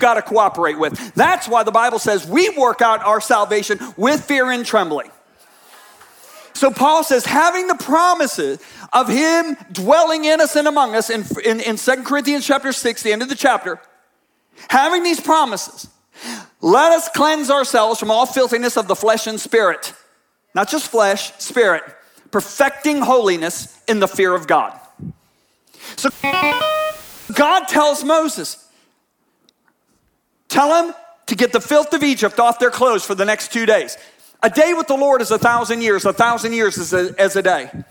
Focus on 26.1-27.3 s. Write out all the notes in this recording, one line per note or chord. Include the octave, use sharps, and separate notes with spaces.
C#4
F#4
D4
B4
D#5